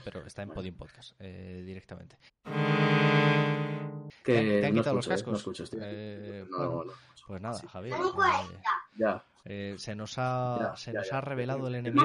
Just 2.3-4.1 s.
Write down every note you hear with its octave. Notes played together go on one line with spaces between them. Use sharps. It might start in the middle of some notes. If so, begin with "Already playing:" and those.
D3 D#3 G#3